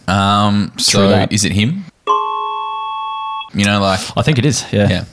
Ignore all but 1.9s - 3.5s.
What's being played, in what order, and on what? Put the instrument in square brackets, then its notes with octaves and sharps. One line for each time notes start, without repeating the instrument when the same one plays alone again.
[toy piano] G#4 C6 [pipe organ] A5 C#6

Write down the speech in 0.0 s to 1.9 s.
Um, so is it him?